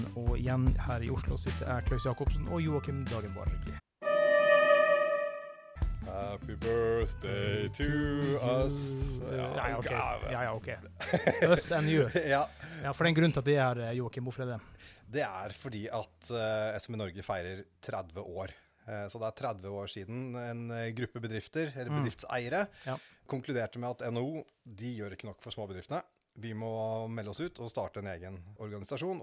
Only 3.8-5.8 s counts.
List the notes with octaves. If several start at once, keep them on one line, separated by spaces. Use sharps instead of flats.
D5 D#5